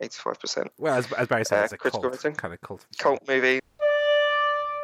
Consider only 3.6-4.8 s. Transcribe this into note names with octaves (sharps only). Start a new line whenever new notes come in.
D5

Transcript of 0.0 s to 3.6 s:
eighty-five percent. well, as, as Barry said, Uh, it's a critical cult, rating? kind of cult. cult movie.